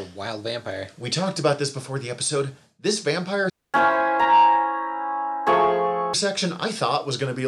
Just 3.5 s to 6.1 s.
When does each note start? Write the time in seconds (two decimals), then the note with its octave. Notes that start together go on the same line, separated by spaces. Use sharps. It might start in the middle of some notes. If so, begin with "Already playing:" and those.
3.74 C#4 E4 C5 G#5
4.19 A#5
5.47 F3 A3 G#4 C#6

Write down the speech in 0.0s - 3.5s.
a wild vampire. We talked about this before the episode. This vampire